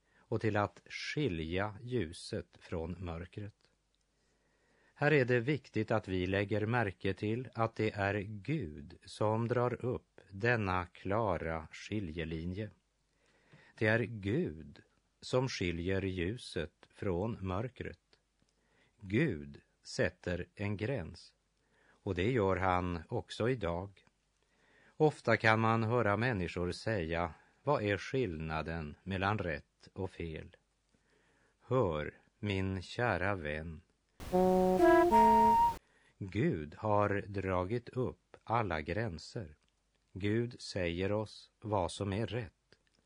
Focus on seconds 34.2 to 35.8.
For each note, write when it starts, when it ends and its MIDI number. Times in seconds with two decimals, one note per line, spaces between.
34.33 34.78 54
34.79 35.02 64
34.79 35.11 65
35.11 35.51 57
35.11 35.66 82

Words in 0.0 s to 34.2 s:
och till att skilja ljuset från mörkret. Här är det viktigt att vi lägger märke till att det är Gud som drar upp denna klara skiljelinje. Det är Gud som skiljer ljuset från mörkret. Gud sätter en gräns och det gör han också idag. Ofta kan man höra människor säga, vad är skillnaden mellan rätt och fel. Hör, min kära vän,